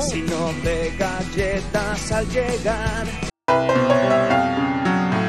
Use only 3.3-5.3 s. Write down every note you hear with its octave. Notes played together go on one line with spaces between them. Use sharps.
C2 B4
C5
B2
C#5
G3
E5
F2 F5
C#3
F#3
A2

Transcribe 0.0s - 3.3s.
Sino de galletas al llegar.